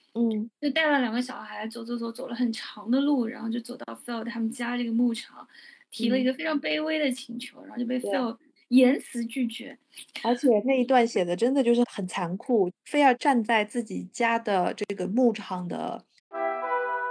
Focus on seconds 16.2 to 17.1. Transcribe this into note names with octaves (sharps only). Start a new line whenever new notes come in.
B3 E4 G4 E5
B4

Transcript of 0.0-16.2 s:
嗯，就带了两个小孩走走走，走了很长的路，然后就走到 Phil 他们家这个牧场，提了一个非常卑微的请求，然后就被 Phil 严词拒绝。而且那一段写的真的就是很残酷，非要站在自己家的这个牧场的